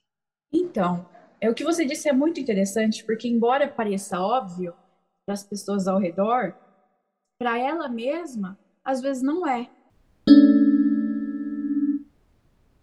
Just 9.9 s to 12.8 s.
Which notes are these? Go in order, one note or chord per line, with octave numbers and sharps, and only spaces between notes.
A3 C#4 D4